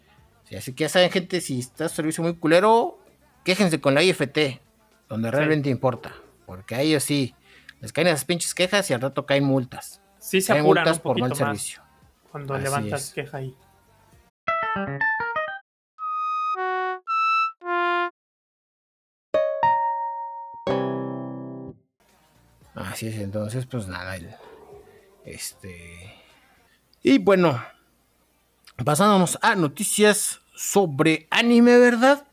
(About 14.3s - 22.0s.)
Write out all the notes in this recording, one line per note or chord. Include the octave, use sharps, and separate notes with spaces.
E5
A4
G3
C#3
A5
A#4
D#5
G5
D#6
F#4
E6
F4
C#5 D#5
A#5
C3 E3 G3 C#5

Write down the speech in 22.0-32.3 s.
Así es, entonces, pues nada, este... Y bueno, pasándonos a noticias sobre anime, ¿verdad?